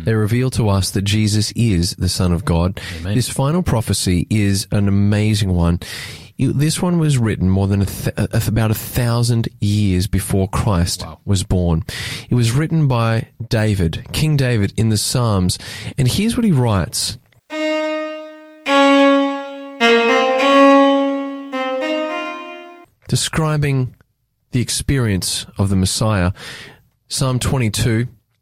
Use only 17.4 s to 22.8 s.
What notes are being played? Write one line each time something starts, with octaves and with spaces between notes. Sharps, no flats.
D#4
C#4
A#3
C4
C#4
C4
D#4
F4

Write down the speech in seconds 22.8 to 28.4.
describing the experience of the Messiah. Psalm 22,